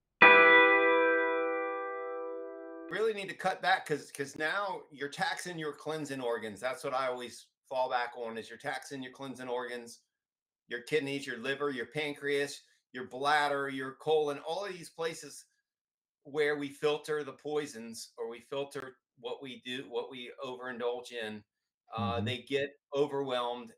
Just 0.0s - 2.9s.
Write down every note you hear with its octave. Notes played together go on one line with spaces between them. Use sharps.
E4 G4 B4